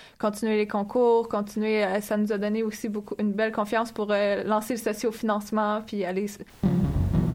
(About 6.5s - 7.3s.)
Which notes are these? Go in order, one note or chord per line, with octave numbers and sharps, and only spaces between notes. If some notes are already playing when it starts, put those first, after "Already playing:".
C#3 F3 G3
D1 C#3
F1 B1 F#2
B1 B2 E3 F#3